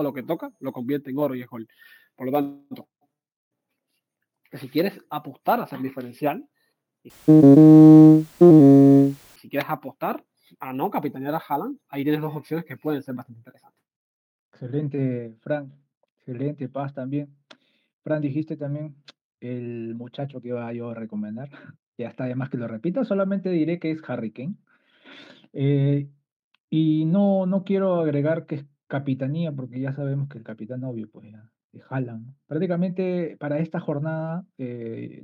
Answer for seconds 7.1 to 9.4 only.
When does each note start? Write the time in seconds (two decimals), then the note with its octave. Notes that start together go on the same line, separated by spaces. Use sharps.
7.28 D#3
7.43 C#3
7.56 D#3
8.41 F3
8.51 D#3
8.60 C#3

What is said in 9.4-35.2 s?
si quieres apostar a no capitanear a Haaland, ahí tienes dos opciones que pueden ser bastante interesantes. Excelente, Frank. Excelente, Paz también. Fran, dijiste también el muchacho que iba yo a recomendar. Ya está, además que lo repita, solamente diré que es Harry Kane. Eh, y no, no quiero agregar que es capitanía, porque ya sabemos que el capitán obvio, pues ya, es Haaland. Prácticamente para esta jornada eh,